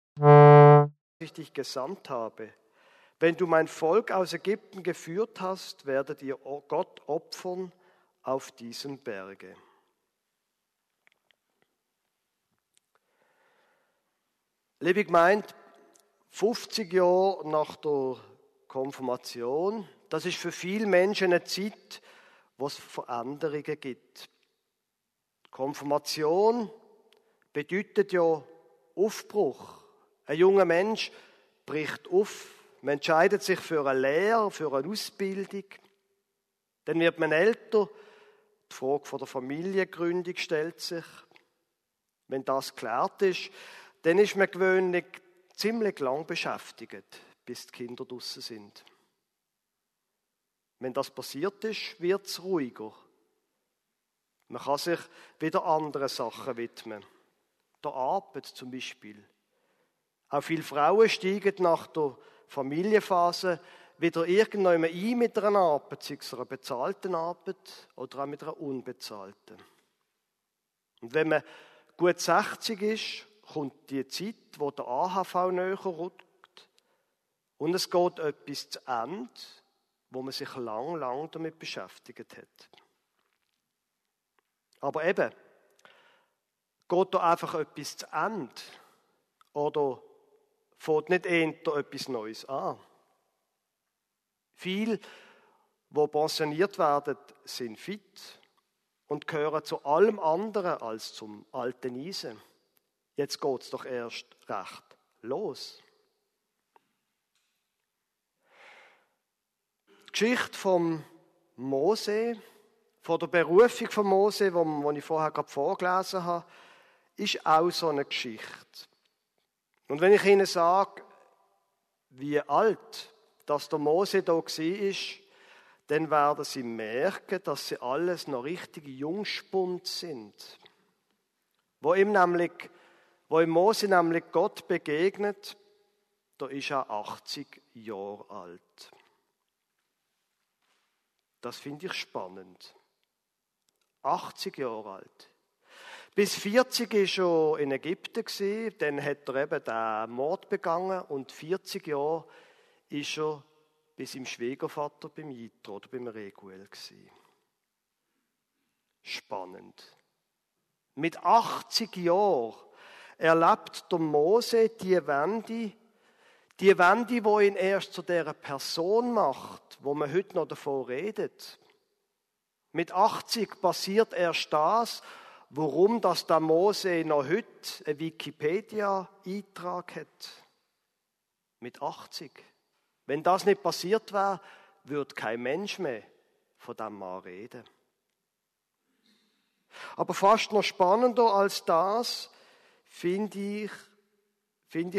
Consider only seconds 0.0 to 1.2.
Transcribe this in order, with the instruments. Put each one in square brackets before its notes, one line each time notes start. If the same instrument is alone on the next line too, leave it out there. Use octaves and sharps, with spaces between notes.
[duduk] D3